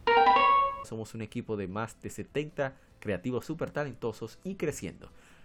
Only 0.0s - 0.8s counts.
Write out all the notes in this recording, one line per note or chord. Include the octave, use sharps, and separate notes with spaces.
A#4
G5
B5
C#5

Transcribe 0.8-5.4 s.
somos un equipo de más de 70 creativos súper talentosos y creciendo.